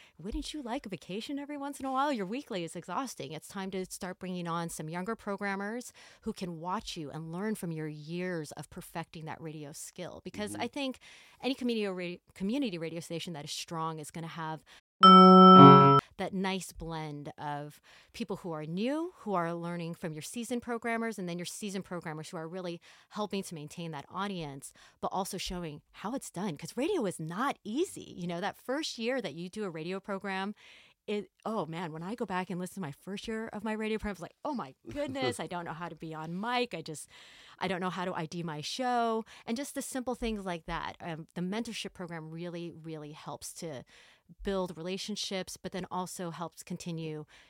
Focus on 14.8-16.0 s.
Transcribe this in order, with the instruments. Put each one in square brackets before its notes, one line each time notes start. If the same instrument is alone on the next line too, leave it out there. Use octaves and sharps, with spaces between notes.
[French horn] F#3 [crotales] E6
[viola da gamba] C#3